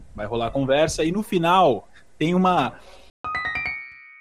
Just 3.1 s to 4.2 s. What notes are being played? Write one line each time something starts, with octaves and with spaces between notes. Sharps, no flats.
D#6
B6
A#6
D7
C#7